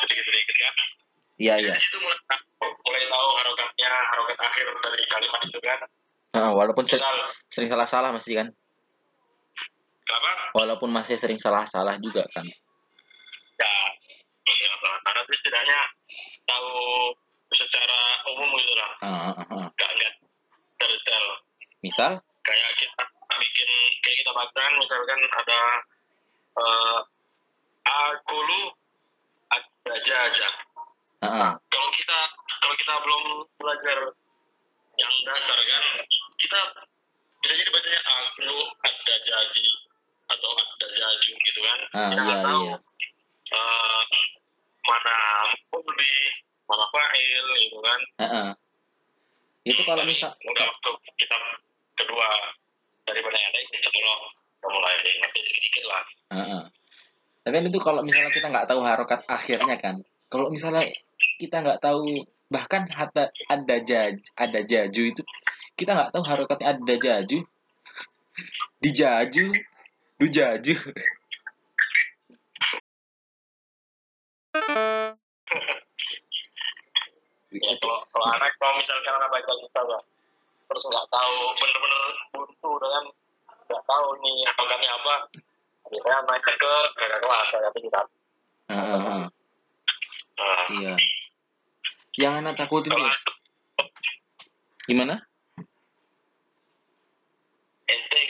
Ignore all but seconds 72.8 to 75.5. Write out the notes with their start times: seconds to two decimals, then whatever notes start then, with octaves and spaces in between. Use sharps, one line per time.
74.54 D#4
74.61 A4
74.68 D4
74.75 A3